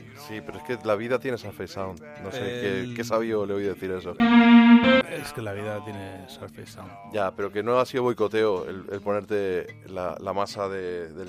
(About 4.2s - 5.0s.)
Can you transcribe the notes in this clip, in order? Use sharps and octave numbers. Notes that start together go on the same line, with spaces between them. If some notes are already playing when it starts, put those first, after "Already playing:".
Already playing: A#3
C4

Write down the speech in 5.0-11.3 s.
Es que la vida tiene Surface Sound. Ya, pero que no ha sido boicoteo el, el ponerte la, la masa de- del